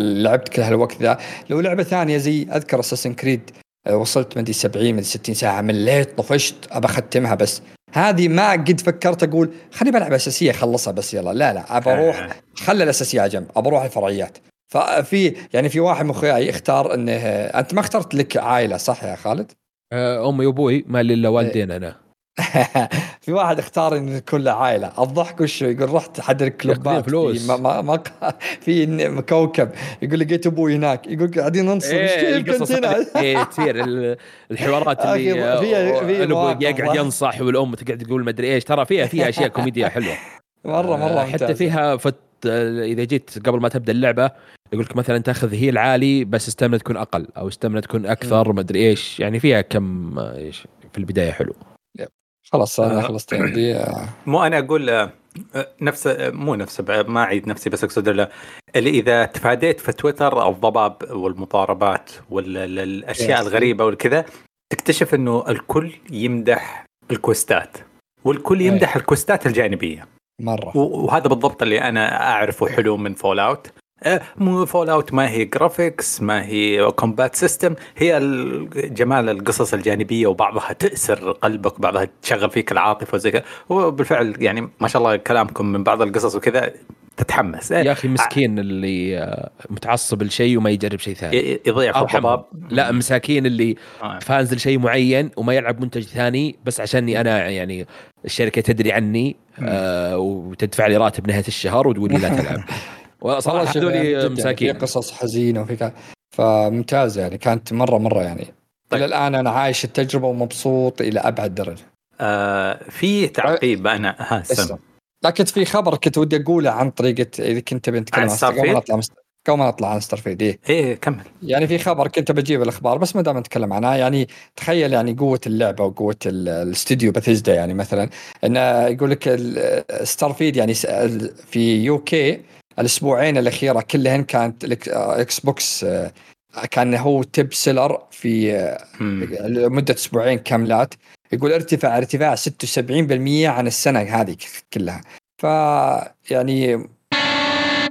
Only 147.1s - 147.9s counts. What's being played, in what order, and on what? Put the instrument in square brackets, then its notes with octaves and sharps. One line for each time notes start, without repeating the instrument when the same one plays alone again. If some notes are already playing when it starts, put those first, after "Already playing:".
[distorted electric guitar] C#4 D4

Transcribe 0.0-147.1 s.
لعبت كل هالوقت ذا. لو لعبة ثانية زي أذكر Assassin's Creed وصلت مدري 70 مدري 60 ساعة مليت طفشت أبى أختمها بس. هذه ما قد فكرت أقول خليني بلعب أساسية اخلصها بس يلا لا لا ابى أروح آه. خلي الأساسية على جنب ابى أروح الفرعيات ففي يعني في واحد من أخوياي اختار إنه أنت ما اخترت لك عائلة صح يا خالد؟ آه، أمي وأبوي ما لي الا والدين أنا في واحد اختار إن له عائلة. الضحك وش يقول رحت حد الكلوبات. فلوس. في ما ما ما في كوكب. يقول لقيت أبوي هناك. يقول قاعدين ننصر. إيش إيه كيف القصص كنت هنا؟ إيه تصير ال- الحوارات اللي فيها- فيها الابو يقعد. ينصح والأم تقعد تقول مدري إيش. ترى فيها فيها أشياء كوميديا حلوة. مره مرة آه، حتى. فيها فت إذا جيت قبل ما تبدأ اللعبة يقول لك مثلا تأخذ هيل عالي بس استمنة تكون أقل أو استمنة تكون أكثر مدري إيش. يعني فيها كم آه، إيش في البداية حلو. خلاص أنا آه. خلصت عندي. آه، مو أنا أقول آه، نفس مو نفس ما أعيد نفسي بس أقصد ال- اللي إذا تفاديت في تويتر الضباب والمضاربات والاشياء. الغريبة والكذا تكتشف إنه الكل يمدح الكوستات والكل يمدح الكوستات الجانبية. مرة. وهذا بالضبط اللي أنا أعرفه حلو من Fallout مو Fallout ما هي graphics ما هي combat system هي ال- جمال القصص الجانبية وبعضها تأسر قلبك بعضها تشغل فيك العاطفة وزي كذا. وبالفعل يعني ما شاء الله كلامكم من بعض القصص وكذا تتحمس. يا أخي مسكين اللي آه، متعصب لشيء وما يجرب شيء ثاني. يضيع في. الضباب. لا مساكين اللي آه. فانز لشيء معين وما يلعب منتج ثاني بس عشاني أنا يعني الشركة تدري عني آه وتدفع لي راتب نهاية الشهر وتقول لي لا تلعب. صراحة والله شوف يعني هذول جد مساكين يعني في قصص حزينه وفي كذا فممتازه يعني كانت مرة مرة يعني طيب. إلى الآن أنا عايش التجربة ومبسوط إلى أبعد درجة آه في تعقيب أنا ها سم. لكن في خبر كنت ودي أقوله عن طريقة إذا كنت بنتكلم عن عن قبل ما؟ نطلع عن Starfield إيه. إيه كمل يعني في خبر كنت بجيب الأخبار بس ما دام نتكلم عنها يعني تخيل يعني قوة اللعبة وقوة ال- الاستوديو باثيزدا يعني مثلا انه يقول لك Starfield يعني في UK الأسبوعين الأخيرة كلهن كانت Xbox آه، كان هو top seller في آه، مم. لمدة أسبوعين كاملات. يقول ارتفع ارتفاع 76% عن السنة هذه كلها. ف يعني